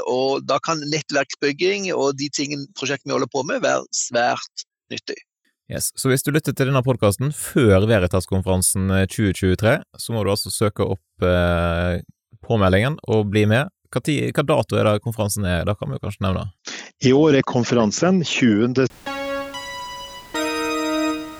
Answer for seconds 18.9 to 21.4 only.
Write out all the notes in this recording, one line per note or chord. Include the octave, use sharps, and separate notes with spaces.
C#4 C#5
B5
D#4 A#4 E5 D#6 D#7